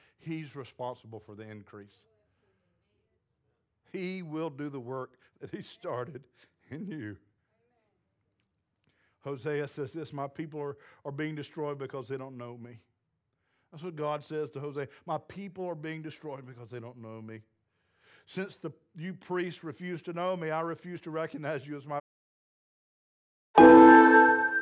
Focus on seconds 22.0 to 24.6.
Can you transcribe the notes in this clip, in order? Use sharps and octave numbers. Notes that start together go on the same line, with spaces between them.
C4 E4 A4 B4 G#5 G6